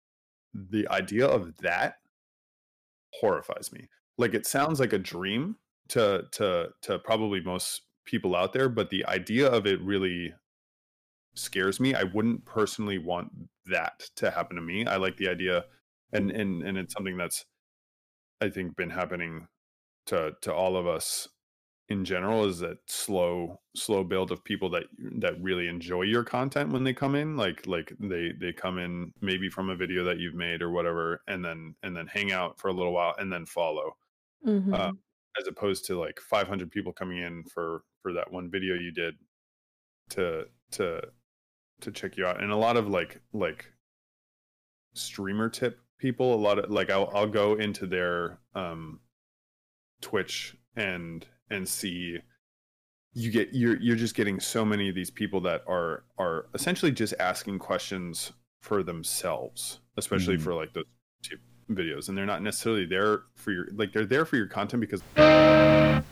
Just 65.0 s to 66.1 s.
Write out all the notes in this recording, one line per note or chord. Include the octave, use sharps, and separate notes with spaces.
D2 C4 D#4